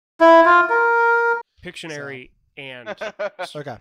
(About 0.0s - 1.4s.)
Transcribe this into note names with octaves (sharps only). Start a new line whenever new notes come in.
E4
F4
A#4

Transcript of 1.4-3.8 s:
pictionary and Okay.